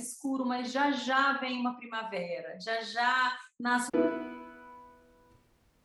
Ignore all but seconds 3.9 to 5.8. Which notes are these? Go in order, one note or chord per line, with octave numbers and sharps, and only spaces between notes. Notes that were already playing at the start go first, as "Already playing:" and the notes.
B3 E4 B4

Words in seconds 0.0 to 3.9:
escuro, mas já já vem uma primavera, já já nasce